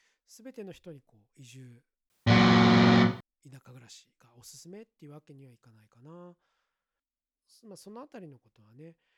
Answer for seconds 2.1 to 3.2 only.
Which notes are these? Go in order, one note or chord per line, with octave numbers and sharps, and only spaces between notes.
A#2 F#3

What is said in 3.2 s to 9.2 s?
田舎暮らしがおすすめっていうわけにはいかないかな。まあ、その辺りのことはね